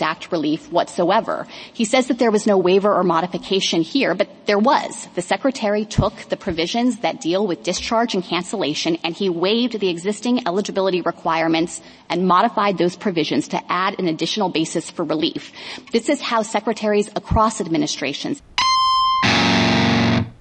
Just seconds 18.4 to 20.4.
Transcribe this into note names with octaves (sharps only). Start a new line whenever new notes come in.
B5 C6
F#2 A#2